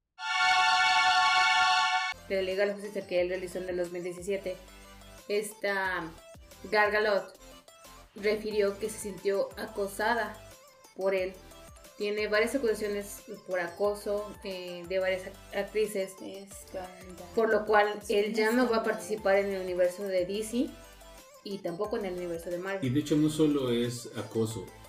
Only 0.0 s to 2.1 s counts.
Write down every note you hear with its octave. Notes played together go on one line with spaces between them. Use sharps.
F#5 A5 C#6 F6